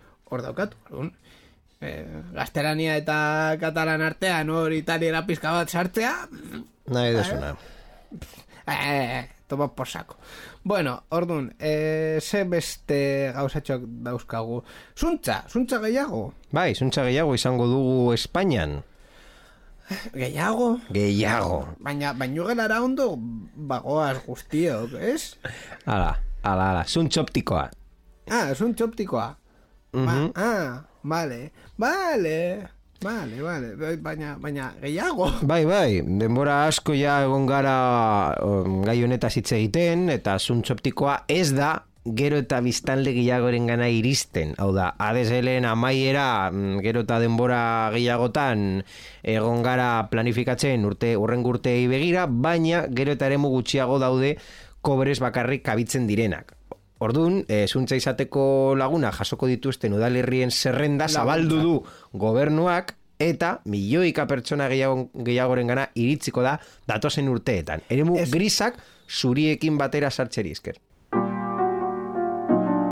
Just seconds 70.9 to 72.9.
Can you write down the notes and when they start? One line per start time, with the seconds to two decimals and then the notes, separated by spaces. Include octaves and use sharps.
71.13 A#2 G3 G4
71.58 F#4
71.81 F#4
72.15 F4
72.49 A#2 F#3 D#4
72.67 D4